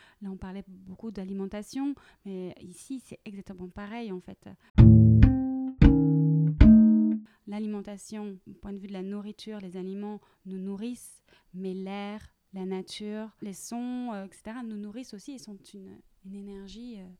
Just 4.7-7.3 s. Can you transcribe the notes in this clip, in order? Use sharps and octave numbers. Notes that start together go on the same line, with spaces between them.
D#2 A2
C4
D#3 C#4
A3 D#4